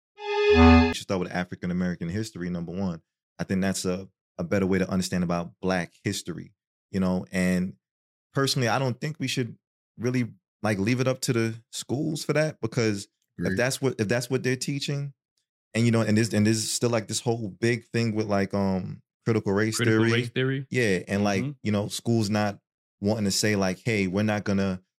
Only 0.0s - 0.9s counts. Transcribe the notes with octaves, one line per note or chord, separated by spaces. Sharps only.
G#4 G#5 A5
E2